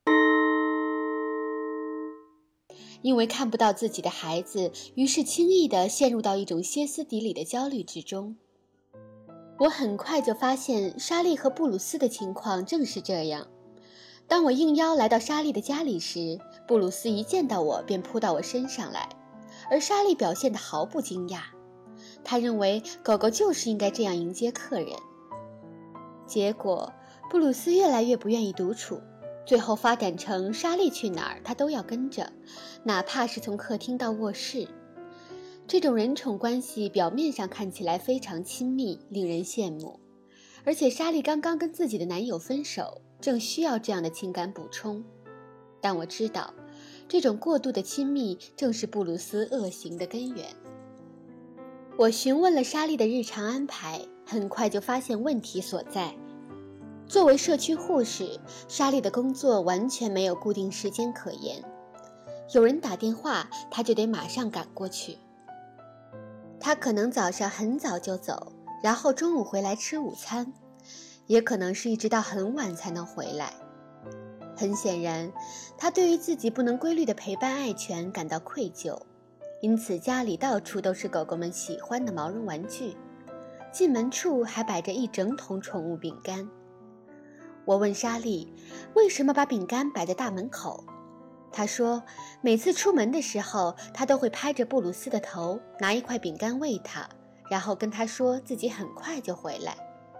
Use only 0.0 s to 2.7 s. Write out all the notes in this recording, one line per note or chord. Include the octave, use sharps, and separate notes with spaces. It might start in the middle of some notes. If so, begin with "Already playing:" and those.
D#4 A4 C6 A#6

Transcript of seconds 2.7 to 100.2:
因为看不到自己的孩子，于是轻易地陷入到一种歇斯底里的焦虑之中。我很快就发现，莎莉和布鲁斯的情况正是这样。当我应邀来到莎莉的家里时，布鲁斯一见到我便扑到我身上来，而莎莉表现得毫不惊讶。他认为狗狗就是应该这样迎接客人。结果，布鲁斯越来越不愿意独处。最后发展成莎莉去哪儿，他都要跟着，哪怕是从客厅到卧室。这种人宠关系表面上看起来非常亲密，令人羡慕，而且莎莉刚刚跟自己的男友分手，正需要这样的情感补充。但我知道，这种过度的亲密正是布鲁斯恶行的根源。我询问了莎莉的日常安排，很快就发现问题所在。作为社区护士，莎莉的工作完全没有固定时间可言。有人打电话，她就得马上赶过去。她可能早上很早就走，然后中午回来吃午餐，也可能是一直到很晚才能回来。很显然，她对于自己不能规律的陪伴爱犬感到愧疚，因此家里到处都是狗狗们喜欢的毛绒玩具，进门处还摆着一整桶宠物饼干。我问莎莉，为什么把饼干摆在大门口？她说，每次出门的时候，她都会拍着布鲁斯的头，拿一块饼干喂他，然后跟他说自己很快就回来。